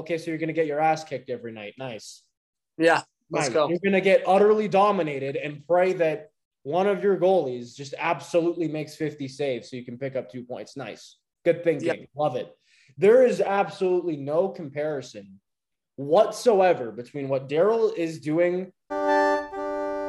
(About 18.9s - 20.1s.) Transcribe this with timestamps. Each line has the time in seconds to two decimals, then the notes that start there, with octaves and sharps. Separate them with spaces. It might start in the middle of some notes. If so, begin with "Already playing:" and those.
Already playing: D4 G4
19.08 A5
19.52 D4 G4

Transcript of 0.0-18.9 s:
Okay, so you're gonna get your ass kicked every night. Nice. Yeah, let's Nice. go. You're gonna get utterly dominated and pray that one of your goalies just absolutely makes 50 saves so you can pick up two points. Nice. Good thinking. Yeah. Love it. There is absolutely no comparison whatsoever between what Daryl is doing